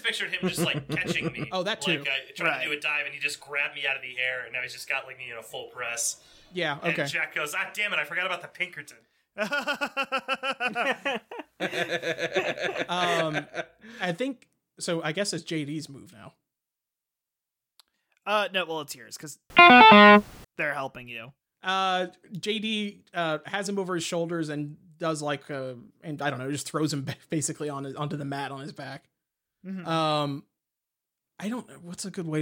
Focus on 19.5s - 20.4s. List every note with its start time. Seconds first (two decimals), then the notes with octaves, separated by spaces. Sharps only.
19.59 F4
19.70 B3
19.81 A4
19.92 G#3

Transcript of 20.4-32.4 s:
they're helping you. Uh, JD uh, has him over his shoulders and does like uh, and I don't know, just throws him basically on his, onto the mat on his back. Mhm. Um, I don't know what's a good way